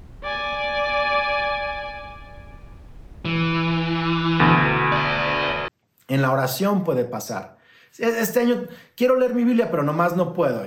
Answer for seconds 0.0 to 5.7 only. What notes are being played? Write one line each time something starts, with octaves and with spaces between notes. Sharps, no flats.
D5 G#5
E3
D2 B2
D5 E5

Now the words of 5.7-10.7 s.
En la oración puede pasar. Este año quiero leer mi Biblia, pero nomás no puedo.